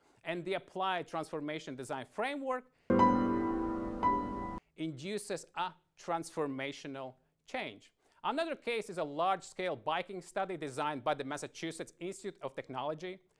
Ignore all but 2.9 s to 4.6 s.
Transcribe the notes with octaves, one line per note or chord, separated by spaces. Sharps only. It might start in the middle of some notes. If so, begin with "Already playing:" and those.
Already playing: A2 G3 B3 C5
B5
B5